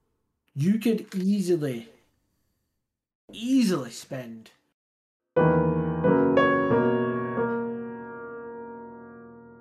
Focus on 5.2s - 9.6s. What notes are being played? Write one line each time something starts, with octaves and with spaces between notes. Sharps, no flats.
E2 D#3 A#3 B4
F#2 C#3 F#3 A#3 B4
C#5
B2 A#3
A#3